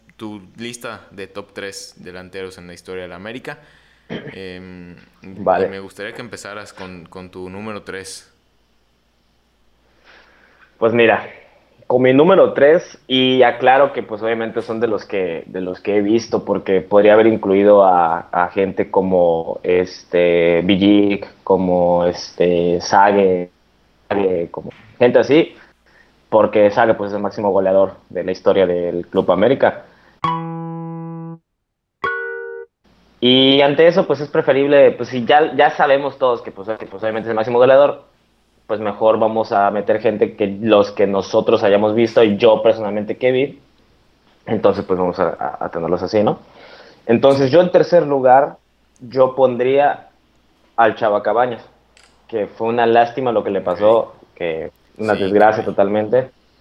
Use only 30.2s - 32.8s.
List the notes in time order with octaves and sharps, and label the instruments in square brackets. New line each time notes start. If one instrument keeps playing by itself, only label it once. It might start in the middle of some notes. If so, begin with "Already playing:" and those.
[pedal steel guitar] E3 [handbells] B5 C#6
[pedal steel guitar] G4 A#4 F#6 [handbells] C#6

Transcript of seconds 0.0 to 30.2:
tu lista de top 3 delanteros en la historia de la América? Eh, vale. me gustaría que empezaras con, con tu número 3. Pues mira, con mi número 3, y aclaro que pues obviamente son de los que, de los que he visto, porque podría haber incluido a, gente como este Villic, como este Sage, como gente así, porque Sage pues es el máximo goleador de la historia del Club América.